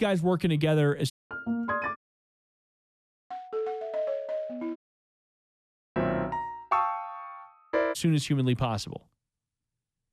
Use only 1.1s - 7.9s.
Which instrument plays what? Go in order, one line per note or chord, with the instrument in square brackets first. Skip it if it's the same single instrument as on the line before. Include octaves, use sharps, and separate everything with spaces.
[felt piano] F6
A#3
D5 C6 D#6 G#6
D6 A6 D#7
[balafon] F#5
A4
F#5
E5
D#5
C#5
D#5
B3
E4
[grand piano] B1 A#2 D#3 C4 E5
A#5
F5 G5 A5 C#6 D#6 E6
E4 A#4 C5 D5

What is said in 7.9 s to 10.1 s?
soon as humanly possible.